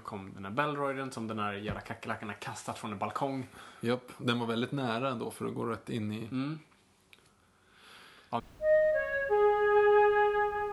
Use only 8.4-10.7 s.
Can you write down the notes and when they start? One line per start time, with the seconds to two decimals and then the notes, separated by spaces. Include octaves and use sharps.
8.61 D#5
8.93 C#5
9.28 G#4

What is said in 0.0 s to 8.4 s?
kom den här Bellroyden som den här jävla kackerlackan har kastat från en balkong. Japp, den var väldigt nära ändå för att gå rätt in i... Mm. Ja,